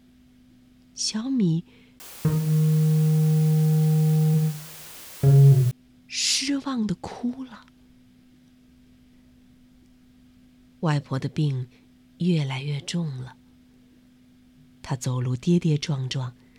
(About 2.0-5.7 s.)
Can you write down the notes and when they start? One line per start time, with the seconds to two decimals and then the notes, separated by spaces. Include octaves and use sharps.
2.25 D#3
5.23 C#3
5.52 B2